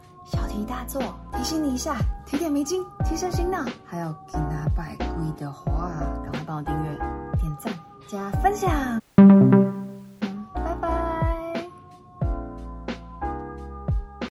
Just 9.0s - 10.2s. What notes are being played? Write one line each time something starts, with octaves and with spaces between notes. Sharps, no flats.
G3
G3
C3
G3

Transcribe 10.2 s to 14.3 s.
拜拜。